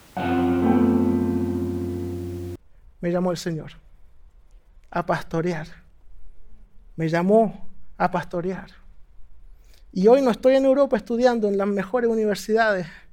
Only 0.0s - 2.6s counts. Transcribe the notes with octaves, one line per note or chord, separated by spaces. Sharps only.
F#2 F3 C4 F#5
A3 B3 G5